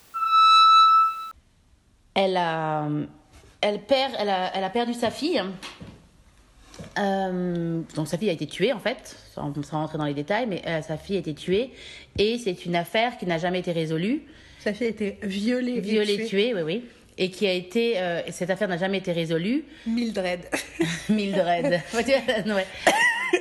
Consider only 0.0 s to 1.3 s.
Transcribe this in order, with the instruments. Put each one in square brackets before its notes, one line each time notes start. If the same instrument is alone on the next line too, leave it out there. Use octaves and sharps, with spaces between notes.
[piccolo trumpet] E6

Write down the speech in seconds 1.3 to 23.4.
elle a, elle perd, elle a, elle a perdu sa fille. Euh, donc sa fille a été tuée en fait, sans, sans rentrer dans les détails, mais euh, sa fille a été tuée et c'est une affaire qui n'a jamais été résolue, Sa fille a été violée. et violée, tuée. tuée, oui, oui, et qui a été, euh, cette affaire n'a jamais été résolue. Mildred. Mildred. Ouais.